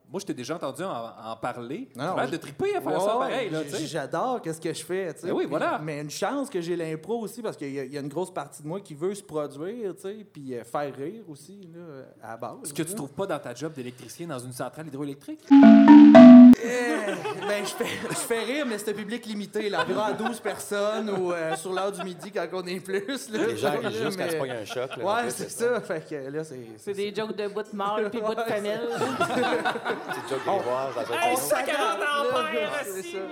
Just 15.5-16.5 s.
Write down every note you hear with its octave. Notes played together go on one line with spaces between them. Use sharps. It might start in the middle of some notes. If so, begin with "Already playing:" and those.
Already playing: C#4
A3
D4
B3 E5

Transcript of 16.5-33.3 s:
Eh, ben, je fais, je fais rire, mais c'est un public limité, là, environ à 12 personnes ou euh, sur l'heure du midi quand on est plus. Là, Les gens Là, rient juste quand mais- il se pogne un choc, là, Ouais, c'est c'est ça. Fait que là, c'est. C'est des jokes de bout de mâle puis bout de femelle. Petite joke grivoise dans un S'accorde, là, c'est ça.